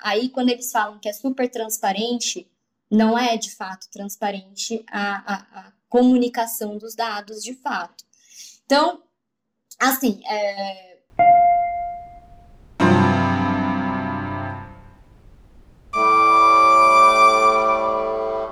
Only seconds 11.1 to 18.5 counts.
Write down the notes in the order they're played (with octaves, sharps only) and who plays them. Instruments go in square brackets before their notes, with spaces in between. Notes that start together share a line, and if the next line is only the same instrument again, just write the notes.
[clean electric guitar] F5
[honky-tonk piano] G2 C3 F3 F#3 C4
[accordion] A2 G3 A3 [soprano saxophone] D6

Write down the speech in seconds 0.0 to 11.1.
Aí, quando eles falam que é super transparente, não é de fato transparente a, a, a comunicação dos dados de fato. Então, assim, é,